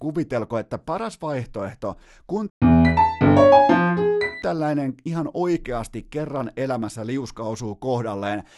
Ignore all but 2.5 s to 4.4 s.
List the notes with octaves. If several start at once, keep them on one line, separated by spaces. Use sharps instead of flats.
E2
B6
A5
G1
C#5
G#5
F3
G#4
B6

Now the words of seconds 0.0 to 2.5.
kuvitelko, että paras vaihtoehto, kun